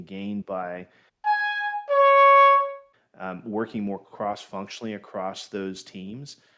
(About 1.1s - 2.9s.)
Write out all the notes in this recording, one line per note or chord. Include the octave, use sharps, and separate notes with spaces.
G#5
C#5